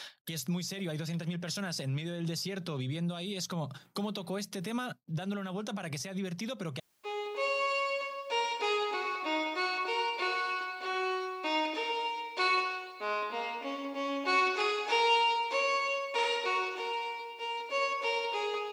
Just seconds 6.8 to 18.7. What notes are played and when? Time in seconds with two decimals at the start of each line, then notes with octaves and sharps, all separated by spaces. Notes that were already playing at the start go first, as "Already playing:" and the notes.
7.04 G#4
7.36 C#5
8.30 A#4
8.61 G#4
8.92 F#4
9.24 D#4
9.55 F#4
9.86 A#4
10.18 F#4
10.80 F#4
11.43 D#4
11.74 A#4
12.37 F#4
13.00 G#3
13.31 A#3
13.62 C#4
13.94 C#4
14.25 F#4
14.56 G#4
14.87 A#4
15.50 C#5
16.14 A#4
16.45 F#4
16.76 A#4
17.39 A#4
17.70 C#5
18.02 A#4
18.33 G#4